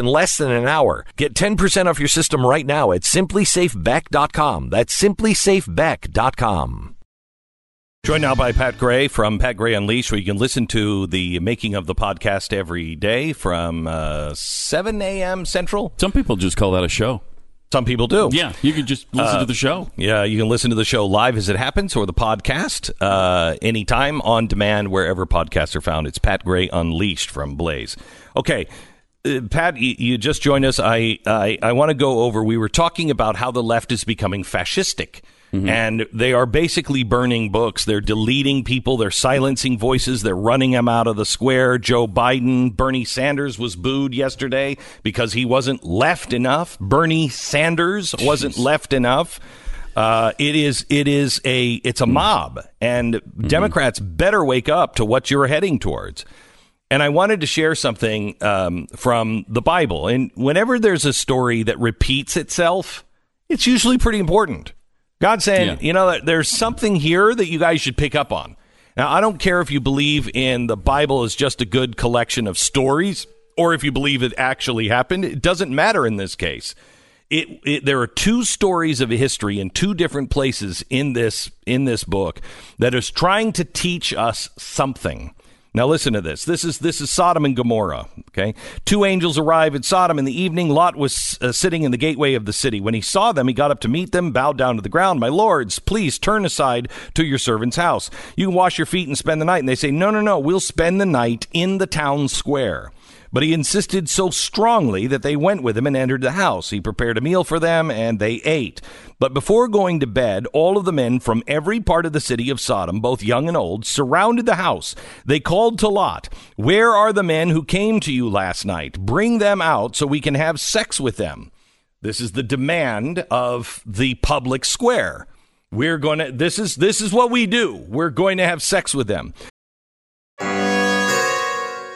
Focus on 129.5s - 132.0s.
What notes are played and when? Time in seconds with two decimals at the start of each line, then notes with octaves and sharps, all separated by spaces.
130.41 G2 B3 C#5
131.08 F#4 A#4 C5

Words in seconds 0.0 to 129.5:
less than an hour. Get 10% off your system right now at simplisafebeck.com. That's simplisafebeck.com. Joined now by Pat Gray from Pat Gray Unleashed, where you can listen to the making of the podcast every day from uh, 7 a.m. Central. Some people just call that a show. Some people do. Yeah, you can just listen to the show. Yeah, you can listen to the show live as it happens or the podcast uh, anytime on demand wherever podcasts are found. It's Pat Gray Unleashed from Blaze. Okay. Uh, Pat, you, you just joined us. I I, I want to go over. We were talking about how the left is becoming fascistic, and they are basically burning books. They're deleting people. They're silencing voices. They're running them out of the square. Joe Biden, Bernie Sanders was booed yesterday because he wasn't left enough. Bernie Sanders wasn't left enough. Uh, it is it is a it's a mob, and Democrats better wake up to what you're heading towards. And I wanted to share something um, from the Bible. And whenever there's a story that repeats itself, it's usually pretty important. God's saying, Yeah. you know, there's something here that you guys should pick up on. Now, I don't care if you believe in the Bible as just a good collection of stories or if you believe it actually happened. It doesn't matter in this case. It, it there are two stories of history in two different places in this in this book that is trying to teach us something. Now listen to this. This is this is Sodom and Gomorrah. Okay, two angels arrive at Sodom in the evening. Lot was uh, sitting in the gateway of the city. When he saw them, he got up to meet them, bowed down to the ground. My lords, please turn aside to your servant's house. You can wash your feet and spend the night. And they say, No, no, no. We'll spend the night in the town square. But he insisted so strongly that they went with him and entered the house. He prepared a meal for them, and they ate. But before going to bed, all of the men from every part of the city of Sodom, both young and old, surrounded the house. They called to Lot, Where are the men who came to you last night? Bring them out so we can have sex with them. This is the demand of the public square. We're going to. This is this is what we do. We're going to have sex with them.